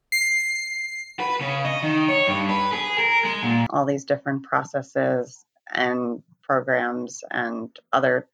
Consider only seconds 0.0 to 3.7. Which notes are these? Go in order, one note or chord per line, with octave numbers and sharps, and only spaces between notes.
C7
B4
C#3
D#5
D#3
C#5
G2
B4
G#4
A#4
G#3
A#2